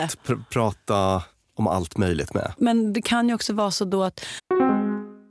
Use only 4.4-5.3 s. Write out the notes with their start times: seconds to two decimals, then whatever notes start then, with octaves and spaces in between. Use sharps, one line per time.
4.51 F#4
4.60 C4
4.69 G#3